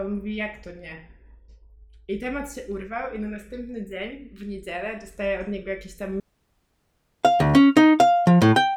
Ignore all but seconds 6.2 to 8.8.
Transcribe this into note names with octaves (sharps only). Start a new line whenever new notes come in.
F5
D2
C#4
D#4
F5
F3
A2
G5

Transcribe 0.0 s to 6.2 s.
On mówi, jak to nie? I temat się urwał i na następny dzień, w niedzielę, dostaję od niego jakiś tam